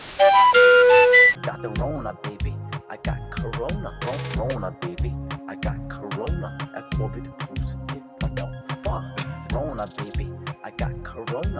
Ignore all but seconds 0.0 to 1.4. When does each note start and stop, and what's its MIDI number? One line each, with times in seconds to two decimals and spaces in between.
0.19 0.28 74
0.19 0.41 79
0.34 0.53 83
0.54 1.21 71
0.54 0.82 89
0.89 1.04 81
1.13 1.29 95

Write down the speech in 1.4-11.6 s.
I got the rona, baby. I got corona. Rona, baby. I got corona. Jeg er covid-19. Rona, baby. I got corona.